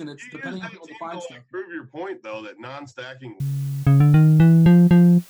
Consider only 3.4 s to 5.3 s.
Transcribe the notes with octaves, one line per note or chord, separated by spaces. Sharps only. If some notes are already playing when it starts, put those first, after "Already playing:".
Already playing: C#3
C#3
D3
D#3
E3
F3
F3